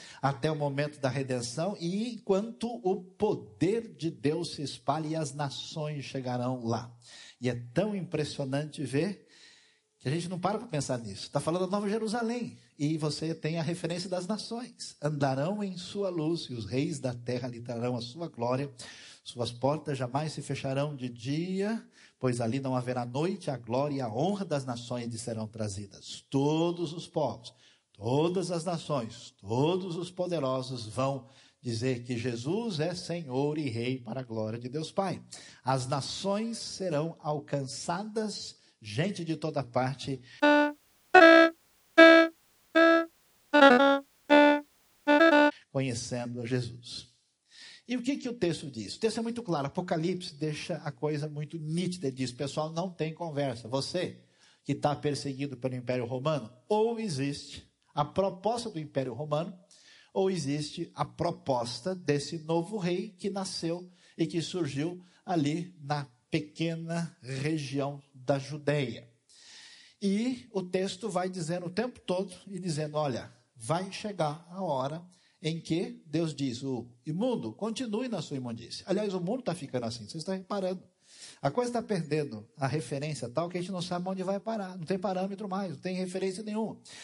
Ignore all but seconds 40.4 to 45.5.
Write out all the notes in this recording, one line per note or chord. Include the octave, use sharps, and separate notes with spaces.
D4
F#4
E4
E4
E4
D4
C#4
B3
C#4
D4
D4
E4
D4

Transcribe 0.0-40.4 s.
até o momento da redenção e enquanto o poder de Deus se espalha e as nações chegarão lá. E é tão impressionante ver que a gente não para para pensar nisso. Está falando da Nova Jerusalém. E você tem a referência das nações. Andarão em sua luz e os reis da terra lhe trarão a sua glória. Suas portas jamais se fecharão de dia, pois ali não haverá noite, a glória e a honra das nações lhe serão trazidas. Todos os povos, todas as nações, todos os poderosos vão dizer que Jesus é Senhor e Rei para a glória de Deus Pai. As nações serão alcançadas, gente de toda parte